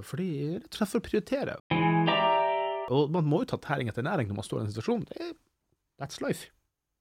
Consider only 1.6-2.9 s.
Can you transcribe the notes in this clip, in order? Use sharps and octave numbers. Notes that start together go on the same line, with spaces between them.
E3 G#3
G4 D5 E5 A#5 D6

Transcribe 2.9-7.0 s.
Og man må jo ta tæring etter næring når man står i den situasjonen. Det er, that's life.